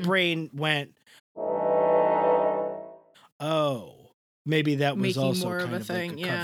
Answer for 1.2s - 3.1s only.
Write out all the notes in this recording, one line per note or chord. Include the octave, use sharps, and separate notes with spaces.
A1 G2 E3 A3 C#4 D#4